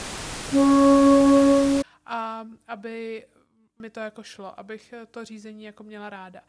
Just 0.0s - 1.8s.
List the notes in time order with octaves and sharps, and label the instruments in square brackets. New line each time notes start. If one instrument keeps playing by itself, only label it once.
[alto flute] C#4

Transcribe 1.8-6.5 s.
a aby mi to jako šlo, abych to řízení jako měla ráda.